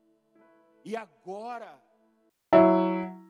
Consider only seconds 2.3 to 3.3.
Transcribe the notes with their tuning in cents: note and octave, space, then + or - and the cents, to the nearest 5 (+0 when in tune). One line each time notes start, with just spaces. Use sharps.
F#3 +0 E4 +0